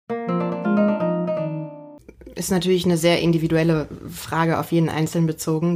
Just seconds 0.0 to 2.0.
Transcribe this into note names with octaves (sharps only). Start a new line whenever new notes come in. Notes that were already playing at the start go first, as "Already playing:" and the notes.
A#3
F3 C4
D4
D4
G#3 F4
D#4
D4
F3 D#4
D#4
D#3 D4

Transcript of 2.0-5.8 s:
ist natürlich eine sehr individuelle Frage auf jeden Einzelnen bezogen.